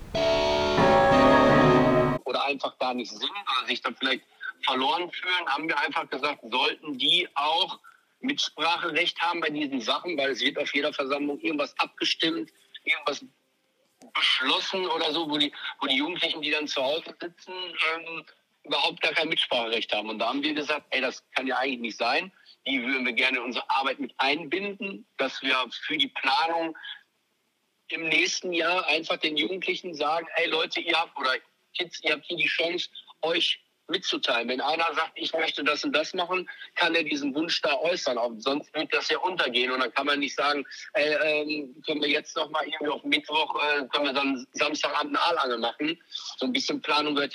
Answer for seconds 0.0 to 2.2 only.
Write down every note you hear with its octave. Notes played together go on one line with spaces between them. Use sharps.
D3 F#4 E5
A1 C#5 A#5 C#6
D2 C4 D#5
B2 D3 D#3
D#5